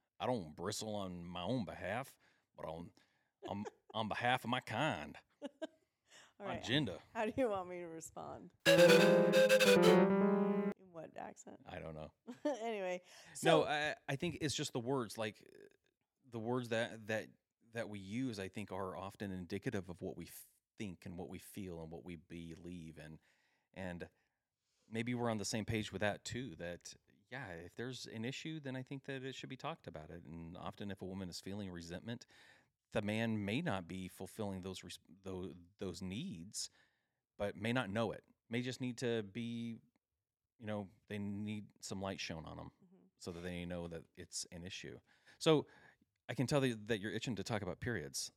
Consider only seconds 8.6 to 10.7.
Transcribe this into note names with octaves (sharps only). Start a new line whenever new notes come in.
E3 C#5
F3 C5
G3 B4
G#3 C5
C5
C5
C5
G3 B4
F3
A4
F#3
G3
G3
G#3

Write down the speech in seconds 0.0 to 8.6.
I don't bristle on my own behalf, but on on, on behalf of my kind, All right. agenda. How do you want me to respond?